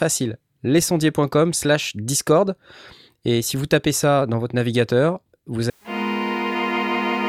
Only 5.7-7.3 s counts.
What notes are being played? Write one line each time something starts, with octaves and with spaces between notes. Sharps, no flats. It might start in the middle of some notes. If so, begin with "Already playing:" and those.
G#3 B3 F4 A#4 D#5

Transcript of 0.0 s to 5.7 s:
facile. lesondiers.com slash Discord. Et si vous tapez ça dans votre navigateur, vous